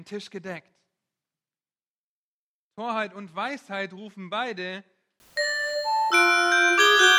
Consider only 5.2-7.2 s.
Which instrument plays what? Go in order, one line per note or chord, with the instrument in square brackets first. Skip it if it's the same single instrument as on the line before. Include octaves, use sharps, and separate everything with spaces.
[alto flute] D5 [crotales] A#6
[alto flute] A5
[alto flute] F4 [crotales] E6 F#6 D7
[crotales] G6
[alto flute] G#4 [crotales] D6 G#6 G7
[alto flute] F#4 [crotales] F#6 G6 G7